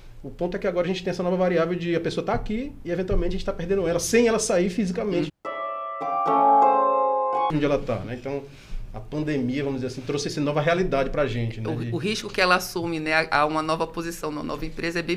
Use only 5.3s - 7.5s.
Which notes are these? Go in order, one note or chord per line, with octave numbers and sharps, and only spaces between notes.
C#5 D5 E5
F5 G5 D6
A3 C#4 C#5 G5
G#4 C5
F#5 G#5 C#6